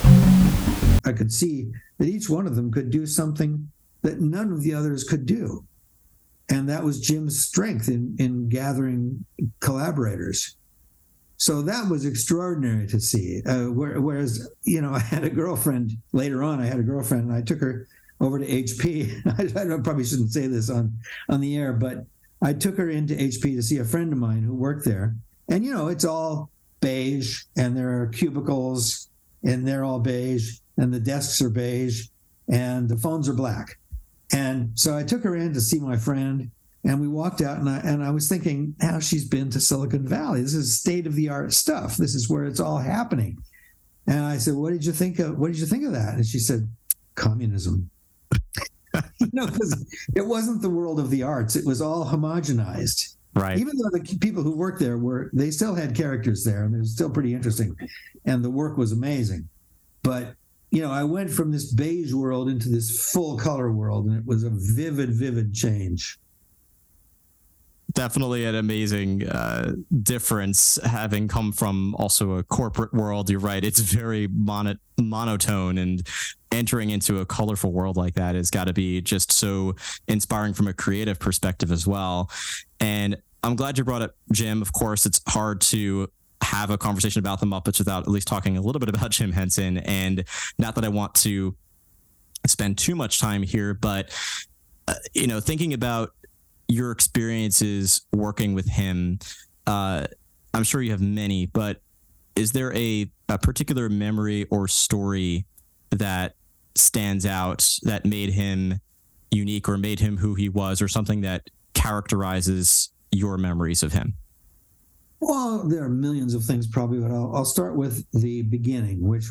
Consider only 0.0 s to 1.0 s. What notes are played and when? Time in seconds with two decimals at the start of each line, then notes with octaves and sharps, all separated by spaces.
0.04 C3 F#3
0.23 F#3 B3
0.41 D3 E3
0.54 G2
0.67 B3 D#4
0.82 F1